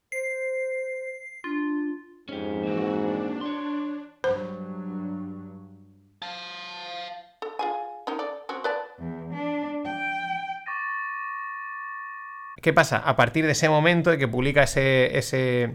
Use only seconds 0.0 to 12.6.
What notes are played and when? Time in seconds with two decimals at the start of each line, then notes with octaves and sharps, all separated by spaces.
0.12 C5 C7
1.44 D4 F4
2.29 F2 G#2 C#4 G4
2.63 E3 A#3 C4 F#4
3.01 D4
3.41 C#5 C6
4.24 G2 F#3 C5
6.22 F5 A5
7.42 A4
7.59 F4 G#4 G#5
8.07 C#4 D#4 A#4
8.19 A4 D5
8.49 C4 C#4 F#4
8.64 B4 D5 A5
8.99 E2
9.33 D4
9.85 G5
10.66 C#6 D6 A6 A#6 D#7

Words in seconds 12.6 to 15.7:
¿Qué pasa? A partir de ese momento de que publica ese,